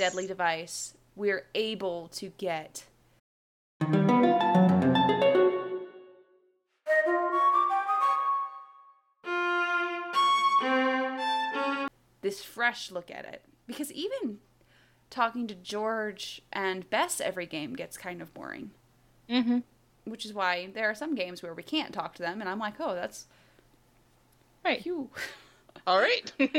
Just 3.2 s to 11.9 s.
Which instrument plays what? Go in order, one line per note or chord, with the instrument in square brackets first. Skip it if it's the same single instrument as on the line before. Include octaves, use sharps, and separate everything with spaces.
[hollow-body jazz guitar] D#3
G3
B3
F4
A5
F#3
F#2
C3
A5
G#4
C#5
F#4
[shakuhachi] D#5
F4
C#6
D6
G5
D#6
C#6
[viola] F4
C#6
C4
A5
C#4